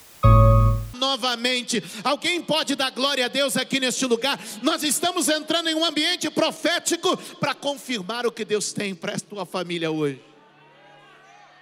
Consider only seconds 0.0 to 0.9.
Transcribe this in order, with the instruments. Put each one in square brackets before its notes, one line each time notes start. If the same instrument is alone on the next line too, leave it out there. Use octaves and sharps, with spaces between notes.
[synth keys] G1 A2 C#5 C#6 D#6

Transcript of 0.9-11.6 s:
novamente. Alguém pode dar glória a Deus aqui neste lugar? Nós estamos entrando em um ambiente profético para confirmar o que Deus tem para a tua família hoje.